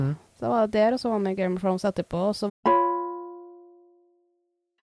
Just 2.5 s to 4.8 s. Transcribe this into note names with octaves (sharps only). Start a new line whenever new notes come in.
F4 C#5 B5